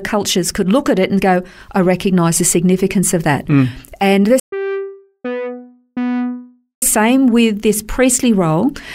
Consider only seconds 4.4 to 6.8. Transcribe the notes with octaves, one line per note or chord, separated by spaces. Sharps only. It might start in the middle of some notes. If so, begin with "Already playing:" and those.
G4
B3
B3